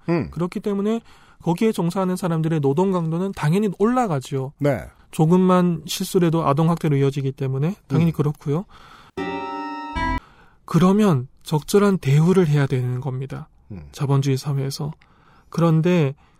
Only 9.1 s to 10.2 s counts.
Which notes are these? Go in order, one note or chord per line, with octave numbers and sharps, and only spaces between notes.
C#4 D4 G4 A#5 E6
F1 C4 E4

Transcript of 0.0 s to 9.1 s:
음. 그렇기 때문에 거기에 종사하는 사람들의 노동 강도는 당연히 올라가죠. 네. 조금만 실수를 해도 아동 학대로 이어지기 때문에 당연히 음. 그렇고요.